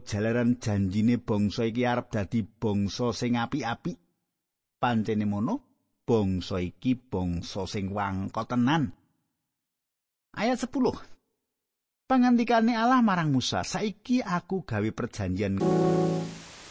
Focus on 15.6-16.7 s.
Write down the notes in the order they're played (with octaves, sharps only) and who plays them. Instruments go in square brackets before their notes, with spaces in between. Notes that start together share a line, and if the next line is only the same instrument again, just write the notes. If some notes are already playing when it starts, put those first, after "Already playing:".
Already playing: [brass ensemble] A2 E3 G3 C#4 F#4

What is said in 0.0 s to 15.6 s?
jalaran janjine bangsa iki arep dadi bangsa sing api-api. Pancene mono bangsa iki bangsa sing wangkot tenan ayat 10 Pangandikane Allah marang Musa, "Saiki aku gawe perjanjian